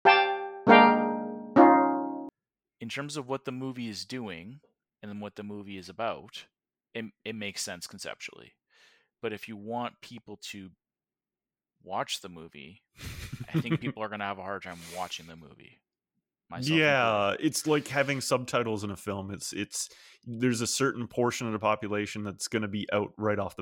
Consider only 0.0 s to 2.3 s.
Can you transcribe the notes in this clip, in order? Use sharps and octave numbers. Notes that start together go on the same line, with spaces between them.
G4 F5 G5 A5
G#3 A#3 D4 A#4 F5 G5
C#4 D#4 F4